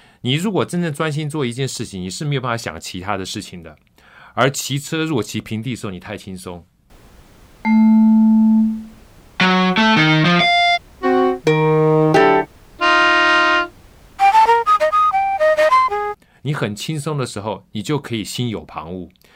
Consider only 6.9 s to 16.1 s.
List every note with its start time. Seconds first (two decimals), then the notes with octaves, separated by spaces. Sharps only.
7.65 A3
9.41 F#3
9.77 A3
9.96 D#3
10.25 F3
10.40 F5
11.03 C4 F#4
11.47 D#3 A#4
12.14 D3 F#3 E4 G4 A4
12.82 D#4 F4
14.20 G5
14.33 A5
14.47 A#4
14.66 D#6
14.80 D#5
14.92 D#6
15.12 G5
15.39 D#5
15.57 D#5
15.70 C6
15.90 G#4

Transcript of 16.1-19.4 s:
你很轻松的时候，你就可以心有旁骛。